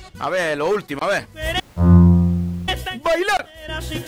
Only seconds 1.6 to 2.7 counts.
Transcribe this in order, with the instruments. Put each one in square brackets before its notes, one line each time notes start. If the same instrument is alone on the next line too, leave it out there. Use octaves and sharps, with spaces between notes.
[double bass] F2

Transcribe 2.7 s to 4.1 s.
Bailar.